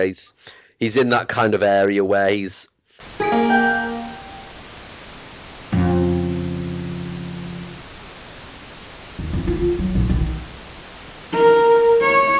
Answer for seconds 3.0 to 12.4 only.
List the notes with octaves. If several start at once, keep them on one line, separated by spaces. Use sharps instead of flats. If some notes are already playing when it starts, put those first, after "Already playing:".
G#4 B6 D7
A#3
G5
F2 C#3
D#2
F2
F4
D3
F#3
A#1
D#3
A#4
C#5